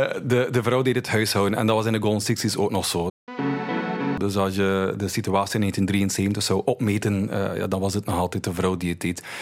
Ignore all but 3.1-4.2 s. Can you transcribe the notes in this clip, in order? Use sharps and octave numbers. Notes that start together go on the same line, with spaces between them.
B3
C#3 F#3 A3
E3 B3
C#3 F#3 A3